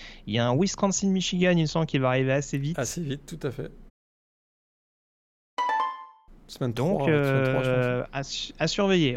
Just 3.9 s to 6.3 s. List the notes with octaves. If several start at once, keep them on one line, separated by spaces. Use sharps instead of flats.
B5
A5
C6